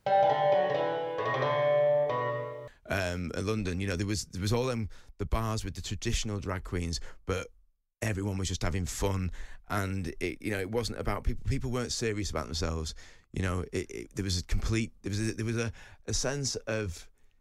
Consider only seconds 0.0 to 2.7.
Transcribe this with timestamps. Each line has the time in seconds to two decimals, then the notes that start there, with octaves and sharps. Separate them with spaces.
0.06 G3
0.23 E3
0.29 D3
0.52 F#3
0.70 D3
0.74 E3
1.18 A2
1.25 B2
1.34 C3
1.42 D3
2.09 B2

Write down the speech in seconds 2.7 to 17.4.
um, at London, you know, there was there was all them the bars with the traditional drag queens, but everyone was just having fun, and it you know it wasn't about people. People weren't serious about themselves. You know, it, it, there was a complete there was a, there was a, a sense of